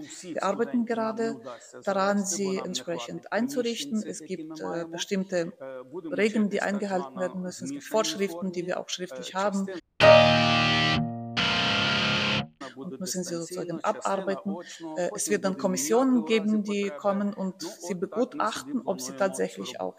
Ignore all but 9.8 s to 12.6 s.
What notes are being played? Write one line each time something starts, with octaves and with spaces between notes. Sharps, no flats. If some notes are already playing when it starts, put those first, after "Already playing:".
D#2 A#2 G4 D#5
C#2 F3